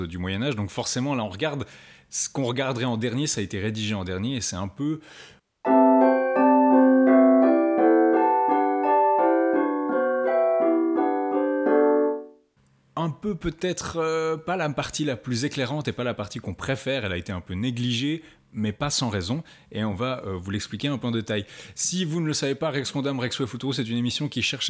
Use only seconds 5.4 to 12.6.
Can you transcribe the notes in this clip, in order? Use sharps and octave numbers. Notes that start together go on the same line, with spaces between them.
C4 G4 B4 E5 A5
F#4 C5 G5
C4 G4 D5 A5
C4 F#4 C5
C4 F#4 B4 E5
E4 G4 D5 G5
B3 E4 A4 C5 F#5
G4 B4 F#5 A5
D4 G4 B4 F#5
G4 D5 A5
E4 G4 C5 F#5
D4 F#4 B4
B3 F#4 C5
F#4 B4 E5 G5
B3 E4 G4
D4 G4 B4 F#5
D4 G4 C5
B3 D4 F#4 A4 D5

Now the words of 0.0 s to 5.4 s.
du Moyen Âge. Donc forcément, là, on regarde ce qu'on regarderait en dernier, ça a été rédigé en dernier, et c'est un peu